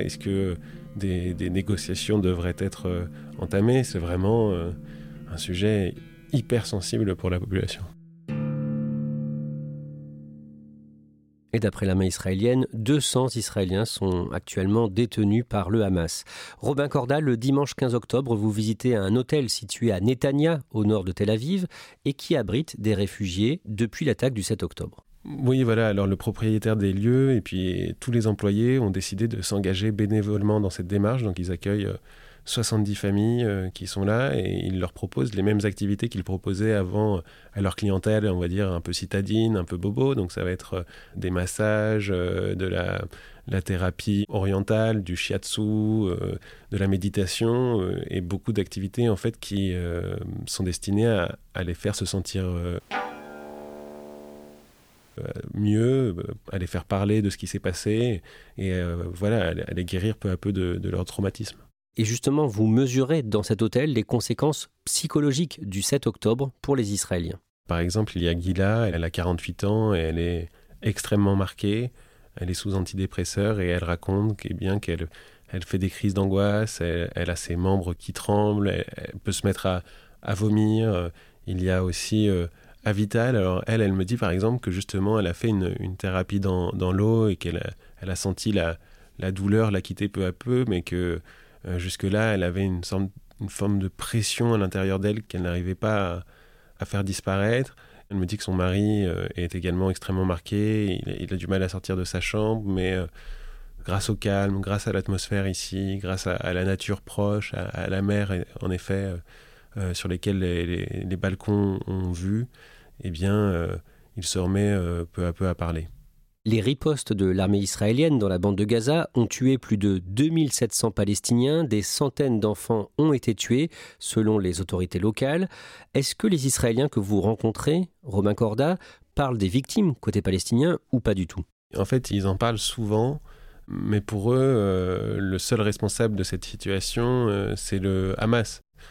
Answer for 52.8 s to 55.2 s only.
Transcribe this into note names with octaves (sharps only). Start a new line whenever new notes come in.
D2 G#3 B3 D4 G5 G#5 F6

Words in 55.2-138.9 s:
mieux, à les faire parler de ce qui s'est passé et voilà, à les guérir peu à peu de leur traumatisme. Et justement, vous mesurez dans cet hôtel les conséquences psychologiques du 7 octobre pour les Israéliens. Par exemple, il y a Gila, elle a 48 ans et elle est extrêmement marquée. Elle est sous antidépresseur et elle raconte eh qu'elle elle fait des crises d'angoisse, elle, a ses membres qui tremblent, elle, peut se mettre à, vomir. Il y a aussi euh, Avital, alors elle, elle me dit par exemple que justement elle a fait une, thérapie dans, l'eau et qu'elle a, elle a senti la, la douleur la quitter peu à peu, mais que euh, jusque-là, elle avait une, forme de pression à l'intérieur d'elle qu'elle n'arrivait pas à, faire disparaître. Elle me dit que son mari euh, est également extrêmement marqué, il, a du mal à sortir de sa chambre, mais euh, grâce au calme, grâce à l'atmosphère ici, grâce à, la nature proche, à, la mer, en effet, sur lesquels les, balcons ont vu, eh bien, il se remet peu à peu à parler. Les ripostes de l'armée israélienne dans la bande de Gaza ont tué plus de 2700 Palestiniens, des centaines d'enfants ont été tués, selon les autorités locales. Est-ce que les Israéliens que vous rencontrez, Romain Corda, parlent des victimes côté palestinien ou pas du tout? En fait, ils en parlent souvent, mais pour eux, euh, le seul responsable de cette situation, euh, c'est le Hamas.